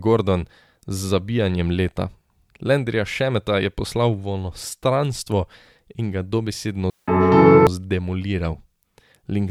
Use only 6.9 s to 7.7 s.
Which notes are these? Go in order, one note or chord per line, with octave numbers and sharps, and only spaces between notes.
F#2 A4
C#3 E3 A4